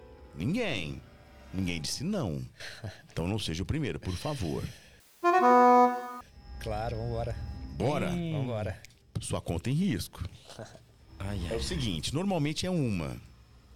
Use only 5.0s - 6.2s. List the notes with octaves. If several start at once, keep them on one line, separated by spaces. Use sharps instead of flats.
F4
F#4
B3